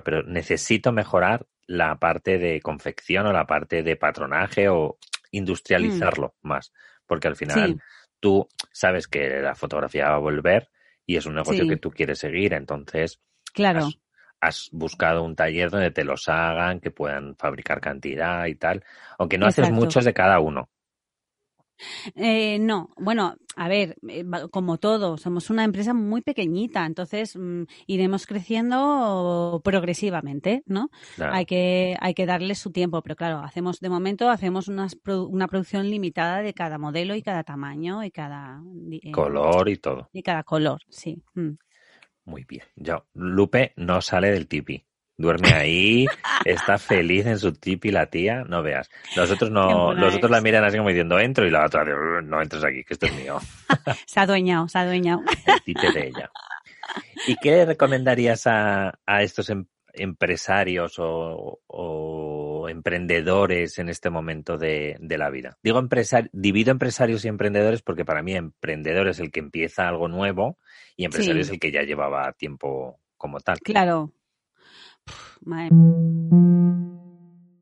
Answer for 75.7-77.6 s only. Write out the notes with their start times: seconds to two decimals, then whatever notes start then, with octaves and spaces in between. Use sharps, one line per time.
75.71 E3
76.31 F3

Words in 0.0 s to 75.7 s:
pero necesito mejorar la parte de confección o la parte de patronaje o industrializarlo más. Porque al final tú sabes que la fotografía va a volver y es un negocio que tú quieres seguir. Entonces, Claro. Has, buscado un taller donde te los hagan, que puedan fabricar cantidad y tal, aunque no haces muchos de cada uno. Eh, no, bueno, a ver, eh, como todo, somos una empresa muy pequeñita, entonces mm, iremos creciendo progresivamente, ¿no? Hay que hay que darle su tiempo, pero claro, hacemos de momento hacemos una, una producción limitada de cada modelo y cada tamaño y cada eh, color y todo. Y cada color, sí. Mm. Muy bien. Yo, Lupe no sale del tipi. Duerme ahí, está feliz en su tipi la tía, no veas. Los otros no, los otros la miran así como diciendo entro y la otra no entres aquí, que esto es mío. se ha adueñado, se ha adueñado. El de ella. ¿Y qué le recomendarías a, a estos em, empresarios o, o, emprendedores en este momento de, de la vida? Digo empresar, divido empresarios y emprendedores porque para mí emprendedor es el que empieza algo nuevo y empresario es el que ya llevaba tiempo como tal. Claro. madre